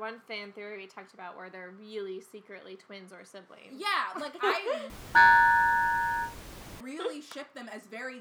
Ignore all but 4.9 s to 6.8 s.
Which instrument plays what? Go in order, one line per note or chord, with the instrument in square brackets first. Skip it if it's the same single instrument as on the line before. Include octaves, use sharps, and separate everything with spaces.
[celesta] A#5 F#6 G#6 A6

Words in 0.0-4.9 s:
one fan theory we talked about where they're really secretly twins or siblings. yeah, like I